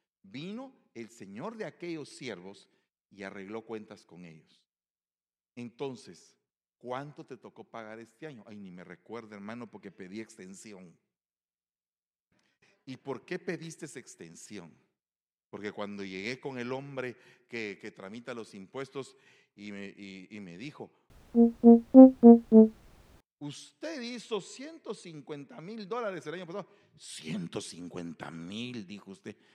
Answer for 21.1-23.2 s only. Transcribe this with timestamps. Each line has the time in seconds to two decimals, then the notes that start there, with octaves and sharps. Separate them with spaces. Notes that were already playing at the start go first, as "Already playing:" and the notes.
21.36 A#3
21.65 A#3
21.95 C4
22.24 A#3
22.53 A3